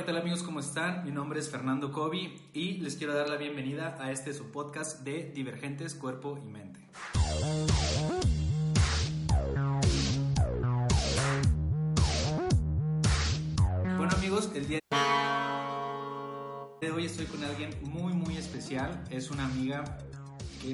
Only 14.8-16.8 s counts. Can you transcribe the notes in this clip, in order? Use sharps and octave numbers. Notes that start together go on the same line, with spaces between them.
C#3 A3 A#3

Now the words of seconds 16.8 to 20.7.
de hoy estoy con alguien muy muy especial. Es una amiga que